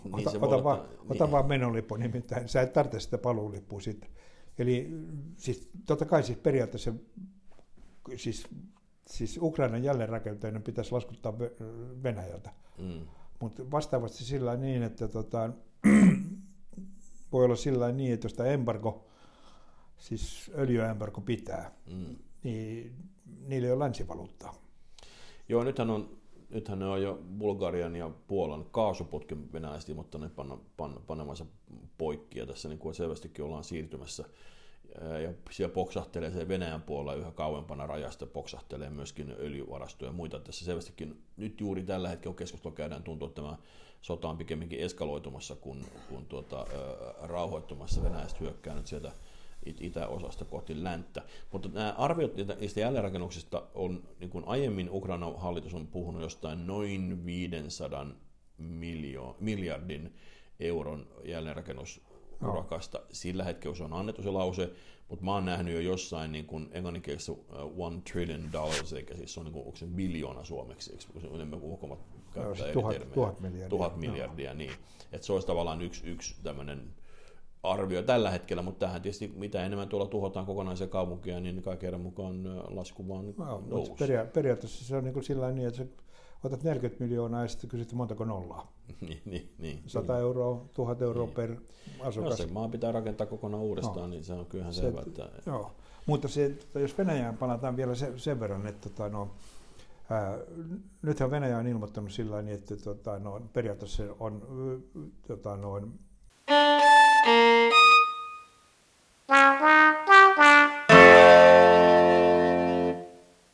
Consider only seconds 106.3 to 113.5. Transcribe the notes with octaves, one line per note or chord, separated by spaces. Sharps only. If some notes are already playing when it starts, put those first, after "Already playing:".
D4
A5
A#3
D#6
C#4
D#4
G4
D4
F2 A3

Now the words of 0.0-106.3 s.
Niin ota, ota, vaan, niin. ota vaan menolippu nimittäin. Sä et tarvitse sitä paluulippua sitten. Eli siis, totta kai siis periaatteessa siis, siis Ukrainan jälleenrakentaminen pitäisi laskuttaa Venäjältä. Mm. Mutta vastaavasti sillä niin, että tota, voi olla sillä niin, että jos tämä embargo siis öljyämpäri pitää, mm. niin niillä ei ole länsivaluuttaa. Joo, nythän on nythän ne on jo Bulgarian ja Puolan kaasuputken venäläisesti ilmoittaneet panna, panemansa poikki, ja tässä niin kuin selvästikin ollaan siirtymässä ja siellä poksahtelee se Venäjän puolella yhä kauempana rajasta, poksahtelee myöskin öljyvarastoja ja muita. Tässä selvästikin nyt juuri tällä hetkellä, keskustelua käydään, tuntuu, että tämä sota on pikemminkin eskaloitumassa kuin, kuin tuota, rauhoittumassa. Venäjästä hyökkää nyt sieltä itäosasta kohti länttä. Mutta nämä arviot niistä jälleenrakennuksista on, niin kuin aiemmin Ukrainan hallitus on puhunut jostain noin 500 miljo, miljardin euron jälleenrakennus urakasta. No. Sillä hetkellä se on annettu se lause, mutta mä oon nähnyt jo jossain niin kuin englanninkielisessä uh, one trillion dollars, eikä siis se on, niin kuin, onko se biljoona suomeksi, eikö se enemmän kuin ulkomaat käyttää no, tuhat, tuhat miljardia. Tuhat miljardia, no. niin. Että se olisi tavallaan yksi, yksi tämmöinen arvio tällä hetkellä, mutta tähän tietysti mitä enemmän tuolla tuhotaan kokonaisia kaupunkia, niin kaiken mukaan lasku vaan no, nousee. Peria- periaatteessa se on niin kuin sillä niin, että se otat 40 miljoonaa ja sitten kysyt montako nollaa. niin, niin, niin, 100 niin. euroa, 1000 euroa niin. per asukas. Jos se maa pitää rakentaa kokonaan uudestaan, no. niin se on kyllähän se, selvä. Että... Joo, mutta se, jos Venäjään palataan vielä sen, sen verran, että tota, no, ää, nythän Venäjä on ilmoittanut sillä niin, että tota, no, periaatteessa on tota, no,